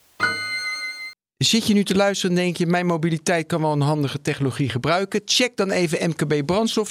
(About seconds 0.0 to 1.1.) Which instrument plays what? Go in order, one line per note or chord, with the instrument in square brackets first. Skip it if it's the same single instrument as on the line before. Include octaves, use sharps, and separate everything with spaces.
[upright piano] D#6 F#6 [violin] C7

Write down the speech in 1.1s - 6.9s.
zit je nu te luisteren en denk je... mijn mobiliteit kan wel een handige technologie gebruiken? Check dan even MKB Brandstof.